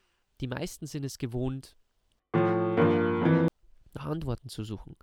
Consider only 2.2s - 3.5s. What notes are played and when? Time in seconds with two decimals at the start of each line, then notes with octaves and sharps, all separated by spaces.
2.34 A2 F3
2.77 G2 F3 A#3
3.22 F2 E3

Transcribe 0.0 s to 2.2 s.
die meisten sind es gewohnt,